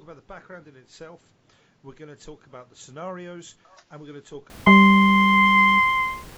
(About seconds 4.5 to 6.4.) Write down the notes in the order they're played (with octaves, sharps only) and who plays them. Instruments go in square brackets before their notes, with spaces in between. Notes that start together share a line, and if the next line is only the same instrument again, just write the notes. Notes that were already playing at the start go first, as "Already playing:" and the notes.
[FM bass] G3 [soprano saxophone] C6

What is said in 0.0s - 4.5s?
about the background in itself. We're going to talk about the scenarios, and we're going to talk